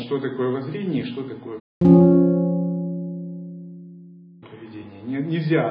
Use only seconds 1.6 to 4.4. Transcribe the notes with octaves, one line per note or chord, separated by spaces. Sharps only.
F3 C#4